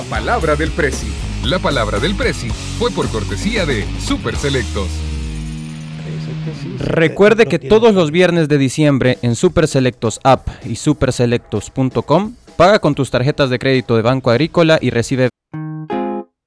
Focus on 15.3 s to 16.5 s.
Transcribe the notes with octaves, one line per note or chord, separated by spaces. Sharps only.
D#3
G#3 C4 F4 G#4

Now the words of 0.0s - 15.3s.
palabra del Presi. La palabra del Presi fue por cortesía de Super Selectos. Recuerde que todos los viernes de diciembre en Super Selectos App y superselectos.com paga con tus tarjetas de crédito de Banco Agrícola y recibe